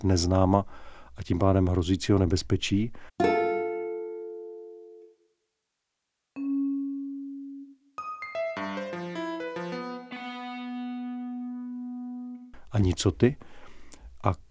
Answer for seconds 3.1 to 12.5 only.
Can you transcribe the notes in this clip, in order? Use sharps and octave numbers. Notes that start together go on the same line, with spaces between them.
F4 A4
C#4
D#6
C7
E5
G2
C5
F3
E4
B4
F3
B3
B3 F#5